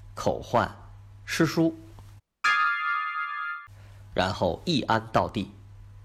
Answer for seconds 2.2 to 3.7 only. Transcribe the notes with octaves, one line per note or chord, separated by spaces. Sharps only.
D6 D#6 F6 G#6 A6 C7